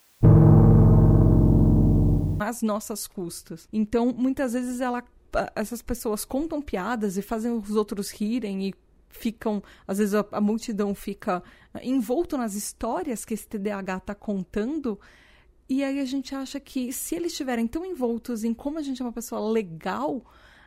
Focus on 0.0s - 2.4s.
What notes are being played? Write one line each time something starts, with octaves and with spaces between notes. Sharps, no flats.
F#1 A2 D#3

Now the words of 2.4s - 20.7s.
às nossas custas. Então, muitas vezes ela, essas pessoas contam piadas e fazem os outros rirem e ficam, às vezes a, a multidão fica envolto nas histórias que esse TDAH está contando. E aí a gente acha que se eles estiverem tão envoltos em como a gente é uma pessoa legal,